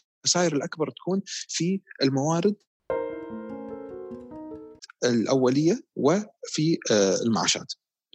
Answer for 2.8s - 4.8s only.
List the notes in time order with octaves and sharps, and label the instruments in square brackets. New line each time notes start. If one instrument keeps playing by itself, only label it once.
[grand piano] D#4 [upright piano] A#4 C5
[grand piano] E4
A3
C#4
A4
F#4
B3
D#4
A4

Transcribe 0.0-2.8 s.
الخسائر الأكبر تكون في الموارد